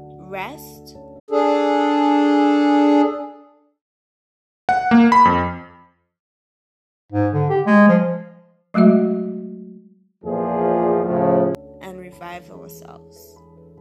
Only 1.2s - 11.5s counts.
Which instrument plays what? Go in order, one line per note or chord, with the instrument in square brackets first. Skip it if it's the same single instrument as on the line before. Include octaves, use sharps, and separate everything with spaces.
[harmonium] D4 G#4 A4
[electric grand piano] F#5
A#3
B5
F2
[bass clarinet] G#2
D3
G4
G#3
F3
[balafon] F#3 G#3 A3 F#4 E5
[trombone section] E2 A#2 F3 G#4
A2 C#3 F3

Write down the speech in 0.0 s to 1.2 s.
rest,